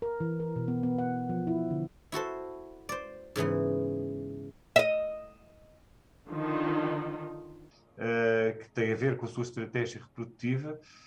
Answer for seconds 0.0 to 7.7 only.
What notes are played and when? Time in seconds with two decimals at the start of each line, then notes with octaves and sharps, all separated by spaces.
0.02 A#4
0.20 E3
0.40 A#4
0.56 B2
0.68 B3
0.83 B3
0.99 F#5
1.29 F3
1.47 E4
1.70 D3
2.12 E4 F#4 A4 C5
2.89 C5 D5
3.36 G#2 C#3 E3 B3
4.76 D#5 E5
6.28 D3 D#3 F3 D#4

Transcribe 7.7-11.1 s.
uh, que tem a ver com a sua estratégia reprodutiva